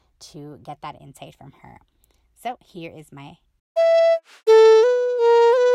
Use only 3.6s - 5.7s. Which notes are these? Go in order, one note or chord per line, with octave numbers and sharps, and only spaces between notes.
E5
A4
B4
A#4
C5
B4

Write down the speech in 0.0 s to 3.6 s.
to get that insight from her. So here is my